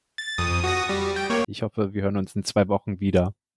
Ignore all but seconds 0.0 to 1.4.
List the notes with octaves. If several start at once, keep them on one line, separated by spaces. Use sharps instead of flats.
A6
F2 D#6
F#4 D#6 A#6
G3
G5
A#3 C#5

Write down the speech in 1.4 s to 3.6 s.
Ich hoffe, wir hören uns in zwei Wochen wieder.